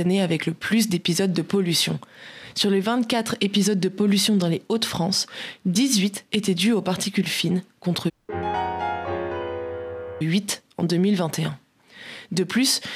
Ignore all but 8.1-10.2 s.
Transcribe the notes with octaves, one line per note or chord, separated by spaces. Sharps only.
F2 F3 G#3
G#5
F#5 A#5
F5 G#5
F2 F3 G#3 C#5
B4